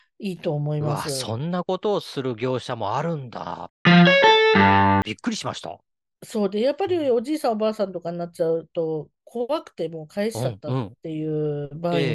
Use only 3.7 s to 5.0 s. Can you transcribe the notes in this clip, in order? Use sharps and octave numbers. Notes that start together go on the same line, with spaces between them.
F3
C#5
A4
G2